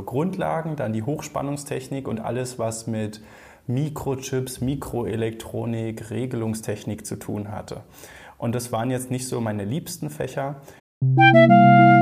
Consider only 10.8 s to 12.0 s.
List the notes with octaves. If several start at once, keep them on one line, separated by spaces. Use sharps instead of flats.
C3
E4 G5
A#3 E5
G3 F5
C3
E4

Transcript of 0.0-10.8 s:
Grundlagen, dann die Hochspannungstechnik und alles, was mit Mikrochips, Mikroelektronik, Regelungstechnik zu tun hatte. Und das waren jetzt nicht so meine liebsten Fächer.